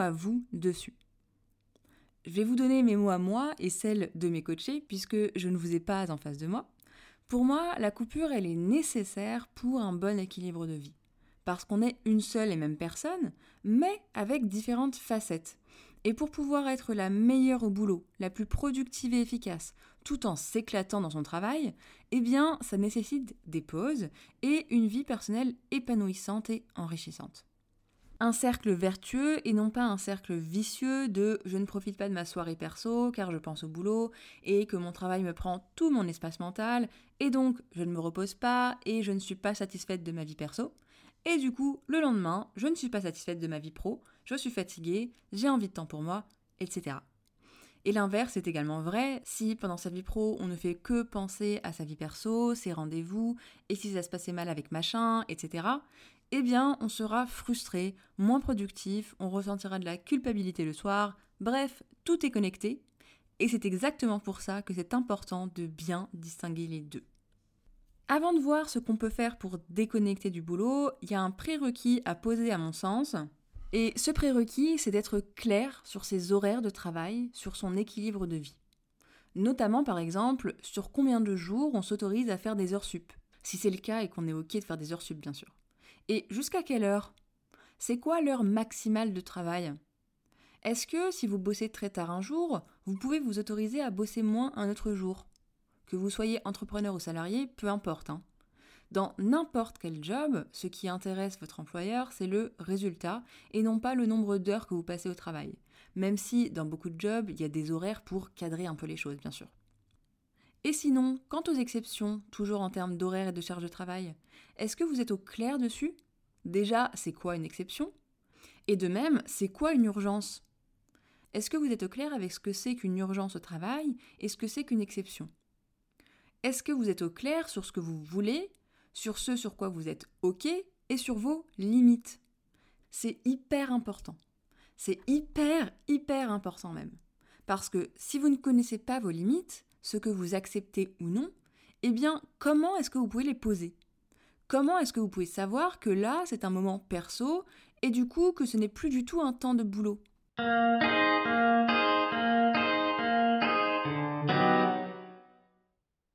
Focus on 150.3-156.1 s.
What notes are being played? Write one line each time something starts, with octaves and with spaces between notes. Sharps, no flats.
A#3
D#4 G#4 C5
A#3
D#4 G#4 C5
A#3
D#4 G#4 C5
A#3
D#4 G#4 C5
D3
F#3 B3 D#4 G4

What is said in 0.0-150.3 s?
à vous dessus. Je vais vous donner mes mots à moi et celles de mes coachés puisque je ne vous ai pas en face de moi. Pour moi, la coupure, elle est nécessaire pour un bon équilibre de vie parce qu'on est une seule et même personne, mais avec différentes facettes. Et pour pouvoir être la meilleure au boulot, la plus productive et efficace, tout en s'éclatant dans son travail, eh bien, ça nécessite des pauses et une vie personnelle épanouissante et enrichissante. Un cercle vertueux et non pas un cercle vicieux de je ne profite pas de ma soirée perso car je pense au boulot et que mon travail me prend tout mon espace mental et donc je ne me repose pas et je ne suis pas satisfaite de ma vie perso. Et du coup, le lendemain, je ne suis pas satisfaite de ma vie pro, je suis fatiguée, j'ai envie de temps pour moi, etc. Et l'inverse est également vrai, si pendant sa vie pro, on ne fait que penser à sa vie perso, ses rendez-vous, et si ça se passait mal avec machin, etc., eh bien, on sera frustré, moins productif, on ressentira de la culpabilité le soir, bref, tout est connecté, et c'est exactement pour ça que c'est important de bien distinguer les deux. Avant de voir ce qu'on peut faire pour déconnecter du boulot, il y a un prérequis à poser à mon sens. Et ce prérequis, c'est d'être clair sur ses horaires de travail, sur son équilibre de vie. Notamment, par exemple, sur combien de jours on s'autorise à faire des heures sup. Si c'est le cas et qu'on est OK de faire des heures sup, bien sûr. Et jusqu'à quelle heure? C'est quoi l'heure maximale de travail? Est-ce que si vous bossez très tard un jour, vous pouvez vous autoriser à bosser moins un autre jour? Que vous soyez entrepreneur ou salarié, peu importe. Hein. Dans n'importe quel job, ce qui intéresse votre employeur, c'est le résultat et non pas le nombre d'heures que vous passez au travail. Même si dans beaucoup de jobs, il y a des horaires pour cadrer un peu les choses, bien sûr. Et sinon, quant aux exceptions, toujours en termes d'horaire et de charge de travail, est-ce que vous êtes au clair dessus? Déjà, c'est quoi une exception? Et de même, c'est quoi une urgence? Est-ce que vous êtes au clair avec ce que c'est qu'une urgence au travail et ce que c'est qu'une exception? Est-ce que vous êtes au clair sur ce que vous voulez, sur ce sur quoi vous êtes OK et sur vos limites? C'est hyper important. C'est hyper, hyper important même. Parce que si vous ne connaissez pas vos limites, ce que vous acceptez ou non, eh bien, comment est-ce que vous pouvez les poser? Comment est-ce que vous pouvez savoir que là, c'est un moment perso et du coup que ce n'est plus du tout un temps de boulot?